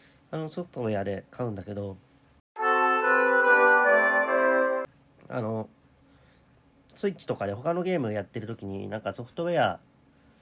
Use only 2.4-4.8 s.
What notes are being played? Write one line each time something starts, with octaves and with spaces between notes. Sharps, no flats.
C4 F#4 A4
C4 G4 B4
B3 D4 G4 B4
A3 C4 G4 D5
C4 E4 G4 C5